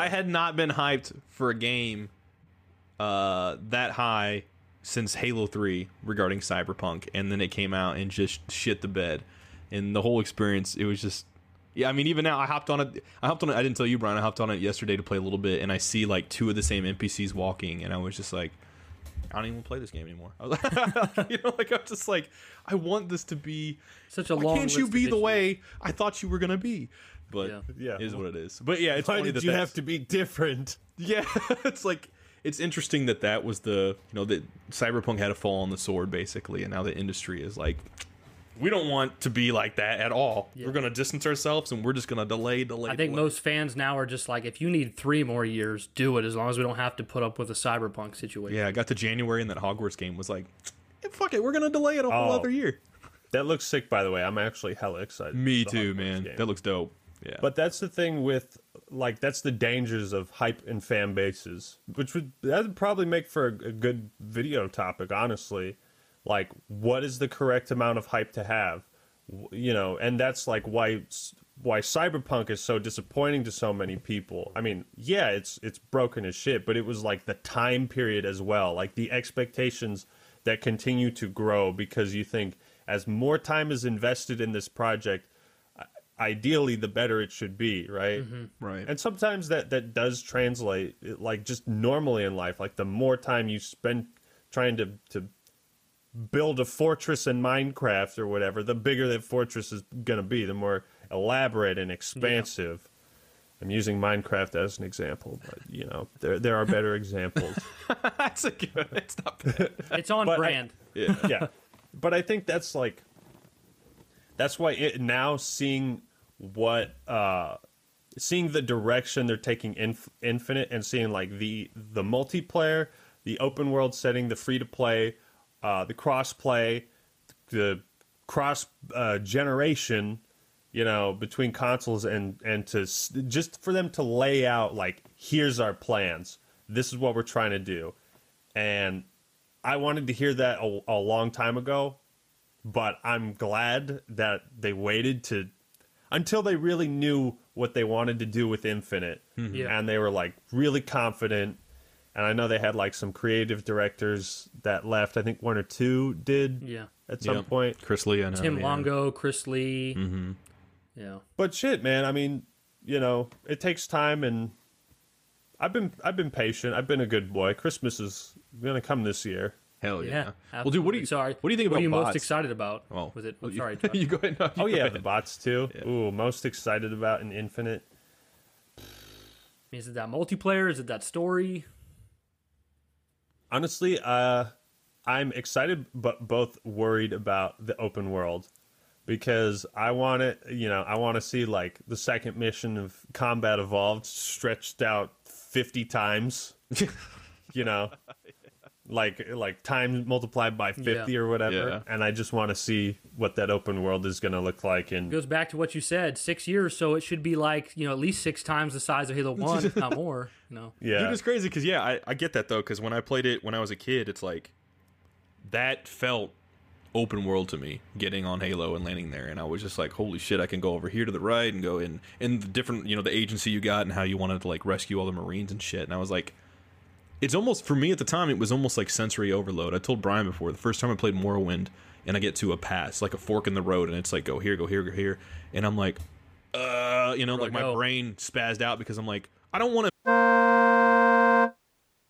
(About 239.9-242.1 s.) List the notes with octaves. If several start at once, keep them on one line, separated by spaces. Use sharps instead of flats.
A#3 C5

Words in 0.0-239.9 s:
I had not been hyped for a game uh, that high since Halo 3 regarding Cyberpunk, and then it came out and just shit the bed. And the whole experience, it was just Yeah, I mean, even now, I hopped on it. I hopped on it. I didn't tell you, Brian. I hopped on it yesterday to play a little bit, and I see like two of the same NPCs walking, and I was just like, I don't even play this game anymore. I was like, you know, like I'm just like, I want this to be Such a Why long. can't you list be the way I thought you were gonna be? But Yeah. Yeah. it is what it is. But yeah, it's Why did that you that's- have to be different? Yeah, it's like it's interesting that that was the you know that Cyberpunk had a fall on the sword basically, and now the industry is like. We don't want to be like that at all. Yeah. We're going to distance ourselves, and we're just going to delay, delay. I think delay. most fans now are just like, if you need three more years, do it. As long as we don't have to put up with a cyberpunk situation. Yeah, I got to January, and that Hogwarts game was like, "Eh, "Fuck it, we're going to delay it a whole Oh. other year." That looks sick, by the way. I'm actually hella excited. Me too, Hogwarts man. game. That looks dope. Yeah, But that's the thing with like that's the dangers of hype and fan bases, which would that would probably make for a, a good video topic, honestly. Like, what is the correct amount of hype to have? You know, and that's like why why Cyberpunk is so disappointing to so many people. I mean, yeah, it's it's broken as shit, but it was like the time period as well, like the expectations that continue to grow because you think as more time is invested in this project, ideally the better it should be right mm-hmm. Right. and sometimes that that does translate like just normally in life like the more time you spend trying to to build a fortress in minecraft or whatever the bigger that fortress is going to be the more elaborate and expansive i'm using minecraft as an example but you know there there are better examples that's a good. It's not bad. It's on But I- brand. Yeah. yeah but i think that's like that's why it, now seeing what uh seeing the direction they're taking inf- infinite and seeing like the the multiplayer the open world setting the free to play uh the cross play the cross uh, generation you know between consoles and and to just for them to lay out like here's our plans this is what we're trying to do and I wanted to hear that a, a long time ago, but I'm glad that they waited to until they really knew what they wanted to do with Infinite, Yeah. and they were like really confident. And I know they had like some creative directors that left. I think one or two did Yeah. at some Yeah. point. Chris Lee, and. Tim yeah. Longo, Chris Lee. Mm-hmm. Yeah. But shit, man. I mean, you know, it takes time, and I've been I've been patient. I've been a good boy. Christmas is gonna come this year. Hell yeah. Yeah. well, dude, what do you sorry? What do you think What about are you bots? most excited about? Oh, with it? well, you- sorry. You go ahead. No, you Oh go yeah, ahead. the bots too. Yeah. Ooh, most excited about in Infinite. Is it that multiplayer? Is it that story? Honestly, uh, I'm excited, but both worried about the open world because I want it. You know, I want to see like the second mission of Combat Evolved stretched out 50 times. you know, like like time multiplied by 50 Yeah. or whatever. Yeah. And I just want to see what that open world is going to look like. And goes back to what you said. Six years, so it should be like you know at least six times the size of Halo One, if not more. You know. yeah, Dude, it's crazy because yeah, I, I get that though. Because when I played it when I was a kid, it's like that felt open world to me. Getting on Halo and landing there, and I was just like, holy shit, I can go over here to the right and go in and the different you know the agency you got and how you wanted to like rescue all the Marines and shit. And I was like, it's almost for me at the time, it was almost like sensory overload. I told Brian before the first time I played Morrowind, and I get to a pass like a fork in the road, and it's like go here, go here, go here, and I'm like, uh, you know, like my brain spazzed out because I'm like, I don't want to